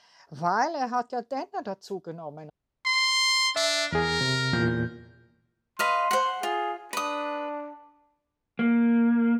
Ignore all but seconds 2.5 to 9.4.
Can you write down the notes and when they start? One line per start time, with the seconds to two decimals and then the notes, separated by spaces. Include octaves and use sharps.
2.86 C6
3.56 D4 E5
3.92 E2 G#4 A#4
4.21 C3
4.53 E2 A#2 G6
5.79 B4 D#5 F5 C6
6.11 C5 F#5
6.43 F4 G#4
6.93 D4 B4 D#6
8.59 A#3